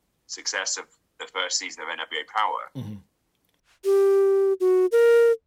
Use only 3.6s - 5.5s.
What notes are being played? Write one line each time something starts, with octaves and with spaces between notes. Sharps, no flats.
G4
F#4
A#4